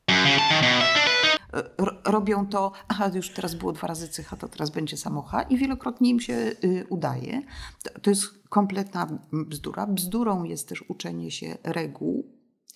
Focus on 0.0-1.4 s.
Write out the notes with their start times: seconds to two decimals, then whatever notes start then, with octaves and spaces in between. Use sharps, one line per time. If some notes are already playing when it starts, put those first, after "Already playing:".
0.09 F#2
0.25 C#3
0.39 A5
0.50 D#3
0.63 B2
0.81 E5
0.95 D4
1.07 B4
1.23 D#4